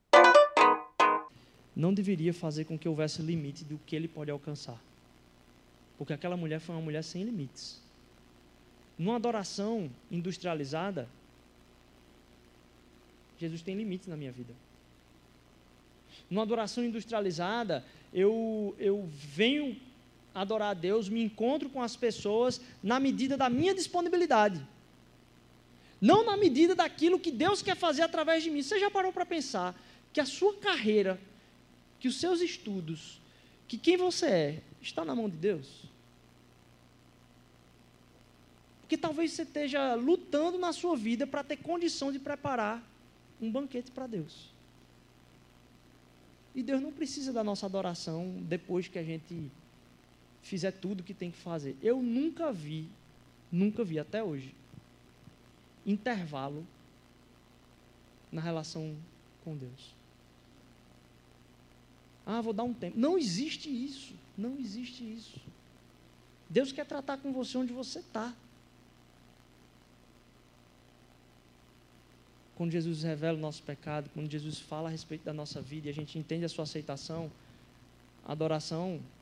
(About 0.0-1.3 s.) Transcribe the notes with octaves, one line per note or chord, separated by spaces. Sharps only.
F3 B3 D5
B4
D5
D#3 G#3 B3
D#3 G#3 B3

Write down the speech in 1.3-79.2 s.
não deveria fazer com que houvesse limite do que ele pode alcançar. Porque aquela mulher foi uma mulher sem limites. Numa adoração industrializada, Jesus tem limites na minha vida. Numa adoração industrializada, eu, eu venho adorar a Deus, me encontro com as pessoas na medida da minha disponibilidade. Não na medida daquilo que Deus quer fazer através de mim. Você já parou para pensar que a sua carreira, que os seus estudos, que quem você é, está na mão de Deus? Porque talvez você esteja lutando na sua vida para ter condição de preparar um banquete para Deus. E Deus não precisa da nossa adoração depois que a gente fizer tudo o que tem que fazer. Eu nunca vi, nunca vi até hoje, intervalo na relação com Deus. Ah, vou dar um tempo. Não existe isso. Não existe isso. Deus quer tratar com você onde você está. Quando Jesus revela o nosso pecado, quando Jesus fala a respeito da nossa vida e a gente entende a sua aceitação, a adoração